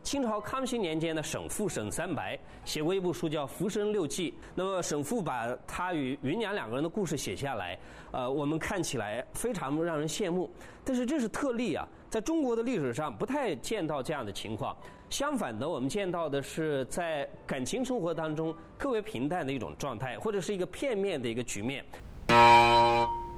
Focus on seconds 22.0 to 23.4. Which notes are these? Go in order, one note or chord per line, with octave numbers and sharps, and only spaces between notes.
A#2